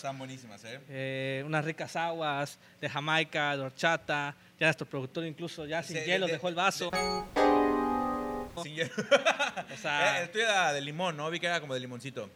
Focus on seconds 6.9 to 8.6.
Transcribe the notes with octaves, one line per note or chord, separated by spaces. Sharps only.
F#3 G#4 C#7
B3 D4 G4 G#4 C5 D#5